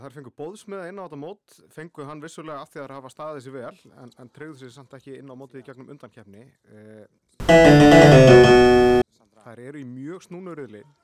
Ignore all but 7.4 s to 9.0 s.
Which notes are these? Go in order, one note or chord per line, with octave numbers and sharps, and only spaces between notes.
E3
D3
D3
E3
D3
C3
B2
B2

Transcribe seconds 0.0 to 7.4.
Þær fengu bóðsmiða inn á þetta mót, fengu hann vissulega af því að það hafa staðið sér vel, en, en treyðu sér samt ekki inn á mótið í gegnum undankefni. Eh,